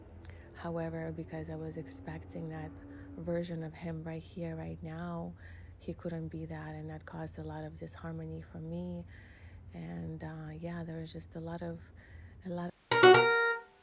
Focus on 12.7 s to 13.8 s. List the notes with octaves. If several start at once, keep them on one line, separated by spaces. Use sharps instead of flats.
A#4
F#4
A#4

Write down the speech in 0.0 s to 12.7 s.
However, because I was expecting that version of him right here, right now, he couldn't be that, and that caused a lot of disharmony for me. And uh, yeah, there was just a lot of a lot